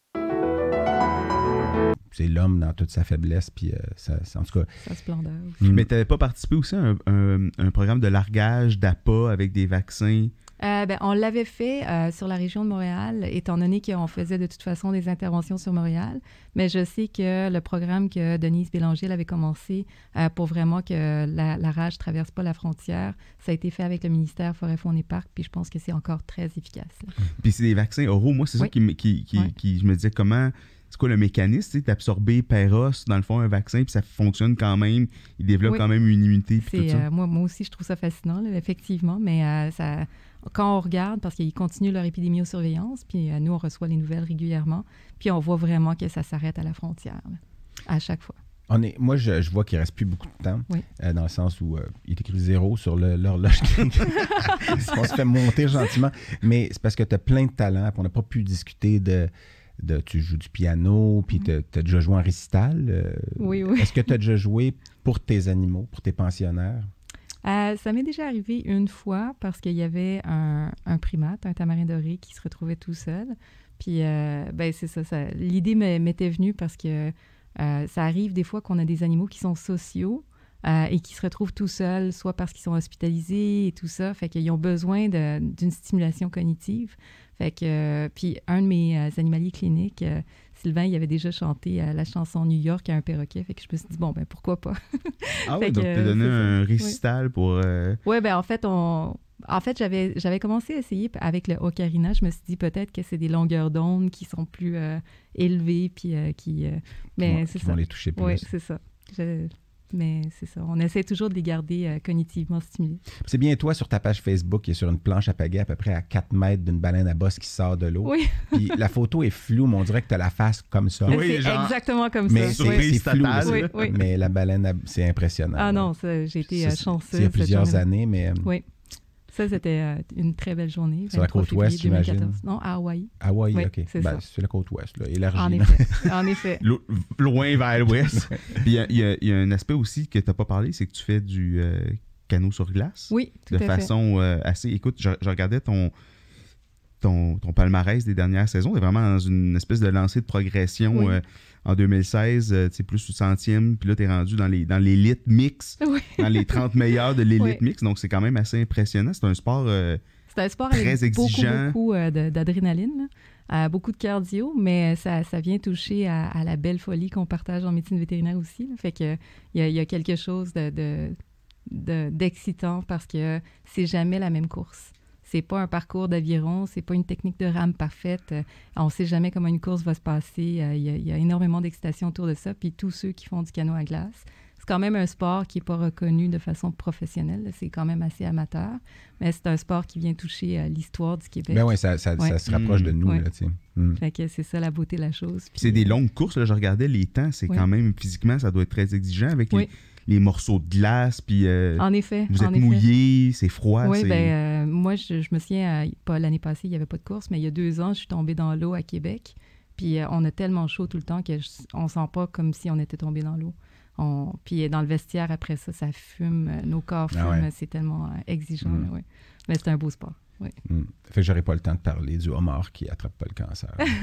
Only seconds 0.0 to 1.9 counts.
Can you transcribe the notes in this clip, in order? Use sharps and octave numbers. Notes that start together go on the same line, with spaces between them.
D2 E4
D3 A3 F#4
E2 B4
E3 B3 D5
D2 E5
D3 F#3 F#5
E2 B5
D3 F#3
B1 B5
B2 A3
E2
E3 A3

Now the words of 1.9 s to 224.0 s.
c'est l'homme dans toute sa faiblesse, puis euh, ça, ça- en tout cas, sa splendeur. aussi. Mais tu n'avais pas participé aussi à un, un- un programme de largage d'appât avec des vaccins? Euh, ben, on l'avait fait euh, sur la région de Montréal, étant donné qu'on faisait de toute façon des interventions sur Montréal. Mais je sais que le programme que Denise Bélanger avait commencé euh, pour vraiment que la, la rage traverse pas la frontière, ça a été fait avec le ministère Forêt, Faune et Parc, puis je pense que c'est encore très efficace. là. Puis c'est des vaccins oraux. Moi, c'est ça qui, qui, qui, qui- je me disais comment. C'est quoi le mécanisme, tu sais, d'absorber per os, dans le fond, un vaccin, puis ça fonctionne quand même. Il développe Oui. quand même une immunité, puis tout C'est, ça? euh, moi, moi aussi, je trouve ça fascinant, là, effectivement, mais euh, ça, quand on regarde, parce qu'ils continuent leur épidémiosurveillance, puis euh, nous, on reçoit les nouvelles régulièrement, puis on voit vraiment que ça s'arrête à la frontière, là, à chaque fois. on est, moi je, je vois qu'il ne reste plus beaucoup de temps, Oui. euh, dans le sens où euh, il est écrit zéro sur l'horloge. on se fait monter gentiment, mais c'est parce que tu as plein de talents, puis on n'a pas pu discuter de. De- tu joues du piano, puis tu as déjà joué en récital. euh, Oui, oui. Est-ce que tu as déjà joué pour tes animaux, pour tes pensionnaires? Euh, ça m'est déjà arrivé une fois parce qu'il y avait un, un primate, un tamarin doré, qui se retrouvait tout seul. Puis, euh, ben, c'est ça. ça L'idée m'était venue parce que ça arrive des fois qu'on a des animaux qui sont sociaux euh, et qui se retrouvent tout seuls, soit parce qu'ils sont hospitalisés et tout ça. Fait qu'ils ont besoin d'une stimulation cognitive. Fait que, euh, puis, un de mes euh, animaliers cliniques, euh, Sylvain, il avait déjà chanté la chanson New York à un perroquet. Fait que je me suis dit, bon, ben pourquoi pas? ah ouais, donc tu donné un récital pour. Oui, ben en fait, on... En fait, j'avais, j'avais commencé à essayer avec le ocarina. Je me suis dit peut-être que c'est des longueurs d'onde qui sont plus élevées, puis qui... mais c'est ça. vont les toucher plus. Oui, c'est ça. Je- Mais c'est ça. On essaie toujours de les garder euh, cognitivement stimulés. C'est bien toi sur ta page Facebook qui est sur une planche à pagaie à peu près à 4 mètres d'une baleine à bosse qui sort de l'eau. Oui, Puis la photo est floue, mais on dirait que tu as la face comme ça. Oui, c'est genre- exactement comme mais ça. surprise c'est flou. Oui, oui. Mais la baleine, à- c'est impressionnant. Ah là. non, ça, j'ai été euh, c'est Il y a plusieurs années, mais euh, Oui. Ça, c'était euh, une très belle journée. Sur la 23 côte ouest, j'imagine. 2014. Non, à Hawaï. Hawaï, Oui, OK. c'est Ben, ça. c'est la côte ouest, là, élargie. En là. effet. en effet. lo- loin vers l'ouest. Puis il y a- y, y un aspect aussi que tu n'as pas parlé, c'est que tu fais du euh, canot sur glace. Oui, tout de à fait. façon euh, assez. Écoute, je, je regardais ton, ton, ton palmarès des dernières saisons. Tu es vraiment dans une espèce de lancée de progression. Oui. euh, en 2016, euh, tu sais, plus sous centième, puis là, tu es rendu dans les dans l'élite mix, Oui. dans les 30 meilleurs de l'élite Oui. mix. Donc, c'est quand même assez impressionnant. C'est un sport. euh, C'est un sport Très avec exigeant. beaucoup, beaucoup euh, d'adrénaline. Euh, beaucoup de cardio, mais ça, ça vient toucher à, à la belle folie qu'on partage en médecine vétérinaire aussi. là. Fait que il y a, il y a quelque chose de, de- de- d'excitant parce que c'est jamais la même course. C'est pas un parcours d'aviron, c'est pas une technique de rame parfaite. Euh, On sait jamais comment une course va se passer. Euh, Il y, y a énormément d'excitation autour de ça. Puis tous ceux qui font du canot à glace, c'est quand même un sport qui n'est pas reconnu de façon professionnelle. C'est quand même assez amateur. Mais c'est un sport qui vient toucher euh, l'histoire du Québec. Ben ouais, ça, ça, Ouais. ça se rapproche de nous, Ouais. là. Mm. Fait que c'est ça la beauté de la chose. Puis, c'est des longues courses. Là, je regardais les temps. C'est Oui. quand même, physiquement, ça doit être très exigeant avec Oui. les, les morceaux de glace. Puis euh, En effet. vous êtes mouillé, c'est froid. Oui, ben, euh, moi, je, je me souviens, euh, pas l'année passée, il n'y avait pas de course, mais il y a deux ans, je suis tombée dans l'eau à Québec. Puis euh, on a tellement chaud tout le temps qu'on ne sent pas comme si on était tombé dans l'eau. On- Puis dans le vestiaire, après ça, ça fume, nos corps fument, Ah ouais. c'est tellement euh, exigeant. Mm. ouais. Mais c'est un beau sport. Oui. Mm. Fait que j'aurais pas le temps de parler du homard qui attrape pas le cancer.